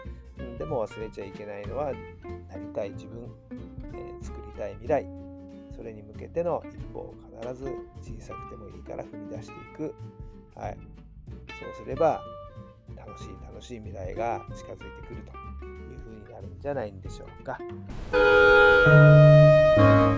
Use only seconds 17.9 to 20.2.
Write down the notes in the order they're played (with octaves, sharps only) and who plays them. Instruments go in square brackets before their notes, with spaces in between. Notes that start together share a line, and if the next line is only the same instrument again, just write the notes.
[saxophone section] D#4 A#4 B4 [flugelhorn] G#4
[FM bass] D3 [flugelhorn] D#5
[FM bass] G#2 [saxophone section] A#3 C4 C#4